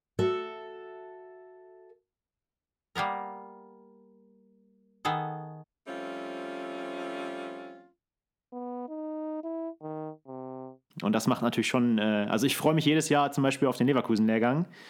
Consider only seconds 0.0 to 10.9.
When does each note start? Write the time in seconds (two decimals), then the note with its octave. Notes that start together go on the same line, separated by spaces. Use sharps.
0.19 F#4 A4 E5
2.95 G3 A#3 B3 A#4
5.05 D#3 B3 G#4 A4
5.87 F3 G3 A3 C4 C#4 F4
8.52 B3
8.88 D#4
9.43 E4
9.82 D#3
10.28 C3